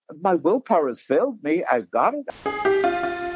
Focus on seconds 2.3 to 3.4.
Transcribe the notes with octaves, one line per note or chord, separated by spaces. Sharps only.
G#4
G4
F4
F4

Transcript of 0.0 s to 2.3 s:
My willpower has failed me. I've got it.